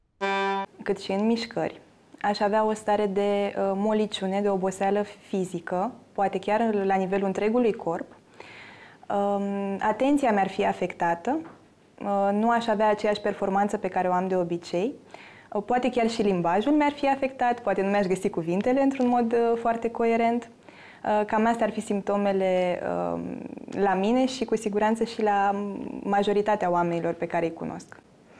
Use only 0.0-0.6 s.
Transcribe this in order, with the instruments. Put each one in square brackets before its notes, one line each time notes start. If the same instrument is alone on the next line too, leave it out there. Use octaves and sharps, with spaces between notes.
[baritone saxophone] G3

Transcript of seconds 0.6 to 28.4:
cât și în mișcări aș avea o stare de uh, moliciune, de oboseală fizică, poate chiar la nivelul întregului corp. Um, atenția mi-ar fi afectată, uh, nu aș avea aceeași performanță pe care o am de obicei. Uh, poate chiar și limbajul mi-ar fi afectat, poate nu mi-aș găsi cuvintele într-un mod uh, foarte coerent. Uh, cam astea ar fi simptomele uh, la mine și cu siguranță și la majoritatea oamenilor pe care îi cunosc.